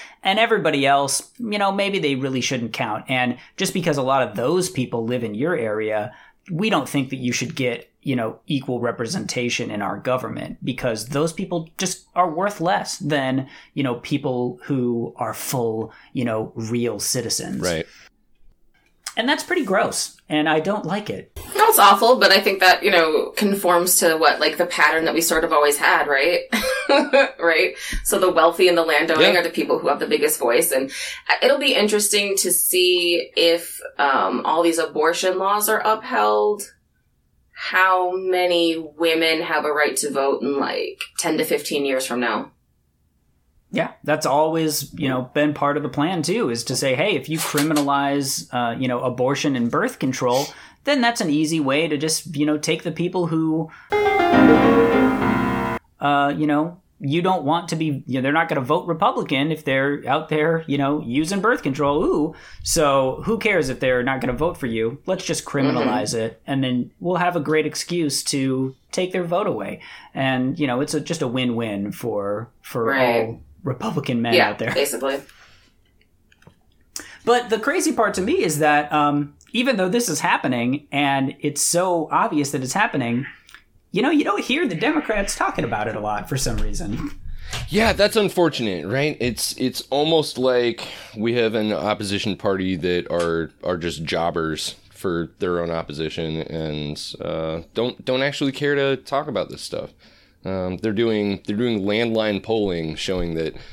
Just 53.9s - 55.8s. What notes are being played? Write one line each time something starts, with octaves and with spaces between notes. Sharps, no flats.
G#4
G4
F4
C2 A#2 C4 D#4
A#3
C4
A#3 C#4
G#3 C4
C2 A#2